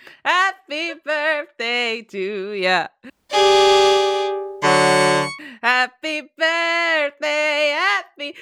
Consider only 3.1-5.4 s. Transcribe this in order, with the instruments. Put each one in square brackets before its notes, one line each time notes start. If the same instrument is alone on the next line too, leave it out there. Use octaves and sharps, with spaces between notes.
[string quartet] G4 G#4 D5
[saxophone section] D3 F#3 [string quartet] C#6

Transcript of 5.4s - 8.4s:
Happy birthday, happy...